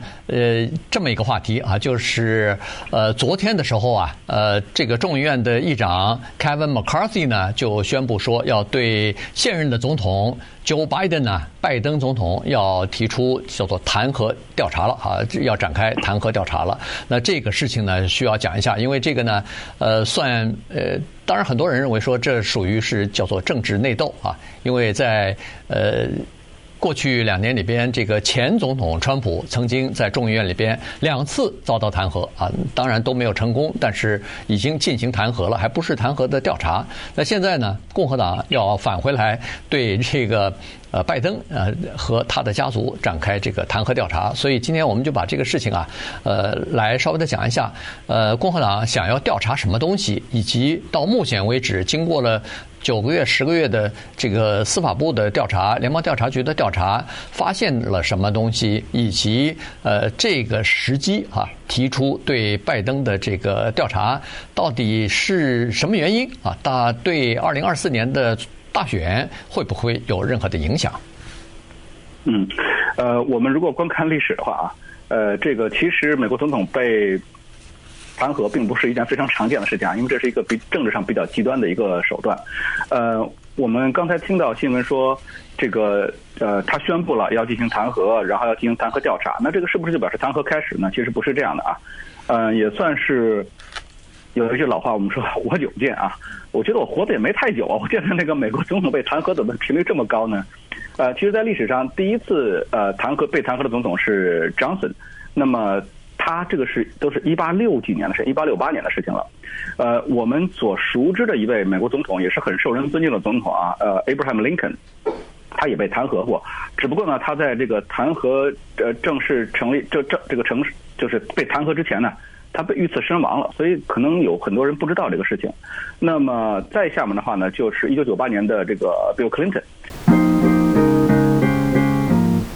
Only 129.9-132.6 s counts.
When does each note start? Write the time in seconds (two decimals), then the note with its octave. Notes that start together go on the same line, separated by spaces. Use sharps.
130.08 F3 A#3 D#4 G4 C5
130.41 F3 A#3 D#4 G4 C5
130.75 C#2 C#3 G#3 D#4 A#4
131.08 C#2 C#3 G#3 D#4 A#4
131.42 C#3 G#3 C#4 G4 C5
131.75 C#3 G#3 C#4 G4 C5
132.07 G#2 F3 A#3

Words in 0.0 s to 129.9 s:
呃这么一个话题啊，就是 呃昨天的时候啊，呃这个众议院的议长 Kevin McCarthy 呢就宣布说要对现任的总统 Joe Biden 呢，拜登总统要提出叫做弹劾调查了啊，要展开弹劾调查了。那这个事情呢，需要讲一下，因为这个呢，呃算呃。当然，很多人认为说这属于是叫做政治内斗啊，因为在呃过去两年里边，这个前总统川普曾经在众议院里边两次遭到弹劾啊，当然都没有成功，但是已经进行弹劾了，还不是弹劾的调查。那现在呢，共和党要返回来对这个。呃，拜登呃和他的家族展开这个弹劾调查，所以今天我们就把这个事情啊，呃，来稍微的讲一下。呃，共和党想要调查什么东西，以及到目前为止，经过了九个月、十个月的这个司法部的调查、联邦调查局的调查，发现了什么东西，以及呃这个时机啊，提出对拜登的这个调查到底是什么原因啊？大对二零二四年的。大选会不会有任何的影响？嗯，呃，我们如果观看历史的话啊，呃，这个其实美国总统被弹劾并不是一件非常常见的事情啊，因为这是一个比政治上比较极端的一个手段。呃，我们刚才听到新闻说，这个呃，他宣布了要进行弹劾，然后要进行弹劾调查，那这个是不是就表示弹劾开始呢？其实不是这样的啊，嗯、呃，也算是。有一句老话，我们说“活久见”啊，我觉得我活得也没太久啊。我见到那个美国总统被弹劾怎么频率这么高呢？呃，其实，在历史上第一次呃弹劾被弹劾的总统是 Johnson，那么他这个是都是一八六几年的事，一八六八年的事情了。呃，我们所熟知的一位美国总统也是很受人尊敬的总统啊，呃，Abraham Lincoln，他也被弹劾过，只不过呢，他在这个弹劾呃正式成立这这这个城市就是被弹劾之前呢。他被遇刺身亡了，所以可能有很多人不知道这个事情。那么再下面的话呢，就是一九九八年的这个 Bill Clinton，